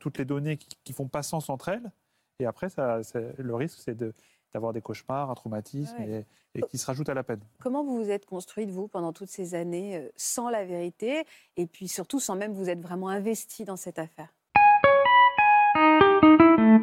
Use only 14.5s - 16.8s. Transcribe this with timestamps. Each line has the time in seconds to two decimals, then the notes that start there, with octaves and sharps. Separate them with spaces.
14.56 G#5
14.84 C#5
15.05 B5
15.38 G#5
15.75 D#4
16.01 G4
16.23 D#4
16.40 E4
16.58 A3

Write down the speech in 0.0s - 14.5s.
toutes les données qui, qui font pas sens entre elles. Et après, ça, le risque, c'est de- d'avoir des cauchemars, un traumatisme, Ouais. et, et qui se rajoute à la peine. Comment vous vous êtes construite, vous, pendant toutes ces années, euh, sans la vérité, et puis surtout sans même vous être vraiment investi dans cette affaire?